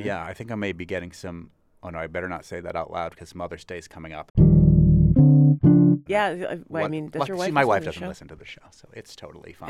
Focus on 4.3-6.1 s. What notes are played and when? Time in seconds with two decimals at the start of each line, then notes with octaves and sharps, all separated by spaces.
4.37 D1 D#3 F3 G3
5.16 D3 C4
5.63 C#3 F3 A#3 D4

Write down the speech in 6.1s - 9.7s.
and Yeah, I- I- well, I mean, does what- your see, wife my wife doesn't listen to the show, so it's totally fine.